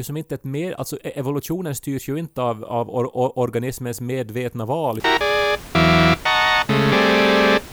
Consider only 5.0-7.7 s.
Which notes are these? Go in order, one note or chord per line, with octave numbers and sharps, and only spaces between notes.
E4 F#4 G4 A#4 A#5
G#4 D5
E2 E3 F#3 E5 F5 D6
D#5 F#5 A5 A#5 C#6
C#3 G#3 A3
G3 A3 C4 G#4 D5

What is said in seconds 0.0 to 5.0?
som inte ett med, alltså e- evolutionen styrs ju inte av, av or, or, organismens medvetna val